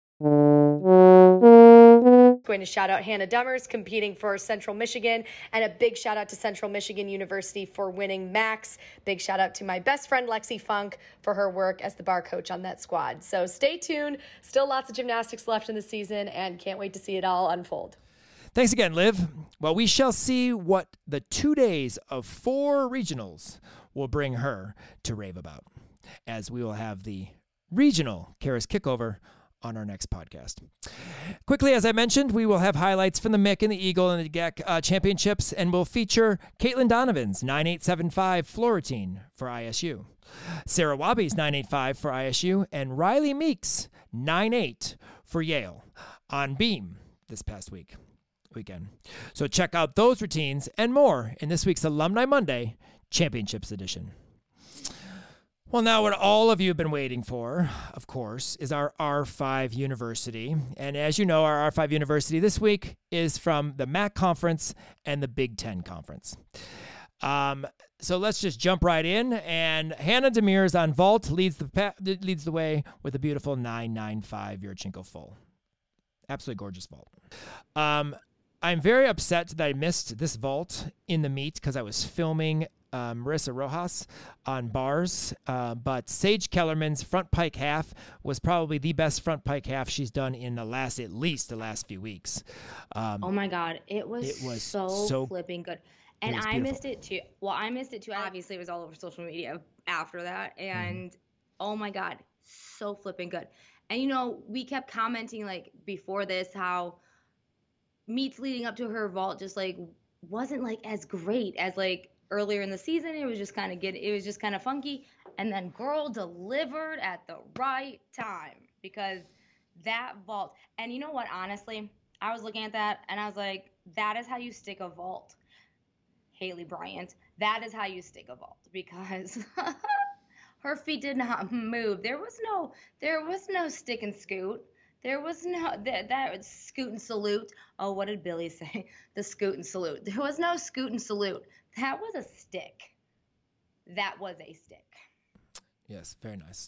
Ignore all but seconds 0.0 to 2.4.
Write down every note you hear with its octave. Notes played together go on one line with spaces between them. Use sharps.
D3
F#3
A#3
B3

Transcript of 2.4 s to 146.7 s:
Going to shout out Hannah Demers competing for Central Michigan, and a big shout out to Central Michigan University for winning MACs. Big shout out to my best friend Lexi Funk for her work as the bar coach on that squad. So, stay tuned. Still lots of gymnastics left in the season, and can't wait to see it all unfold. Thanks again, Liv. Well, we shall see what the two days of four regionals will bring her to rave about, as we will have the regional Karas kickover on our next podcast. Quickly, as I mentioned, we will have highlights from the Mick and the Eagle and the GEC uh, championships, and we'll feature Caitlin Donovan's 9875 floor routine for ISU, Sarah Wabi's 985 for ISU, and Riley Meeks 98 for Yale on Beam this past week weekend. So check out those routines and more in this week's Alumni Monday Championships Edition. Well, now what all of you have been waiting for, of course, is our R5 University. And as you know, our R5 University this week is from the MAC Conference and the Big Ten Conference. Um, so let's just jump right in. And Hannah Demers on vault leads the leads the way with a beautiful 995 Yurchenko full. Absolutely gorgeous vault. Um, I'm very upset that I missed this vault in the meet because I was filming uh, Marissa Rojas on bars. Uh, but Sage Kellerman's front pike half was probably the best front pike half she's done in the last, at least the last few weeks. Um, oh my God. It was, it was so, so flipping good. And I missed it too. Well, I missed it too. Obviously, it was all over social media after that. Mm-hmm. And mm. oh my God, so flipping good. And you know, we kept commenting like before this how meets leading up to her vault just like wasn't like as great as like earlier in the season. It was just kind of get it was just kind of funky. And then girl delivered at the right time because that vault. And you know what? Honestly, I was looking at that and I was like, that is how you stick a vault. Haley Bryant, that is how you stick a vault because her feet did not move. There was no there was no stick and scoot. There was no that that scoot and salute. Oh, what did Billy say? The scoot and salute. There was no scoot and salute. That was a stick. That was a stick. Yes, very nice.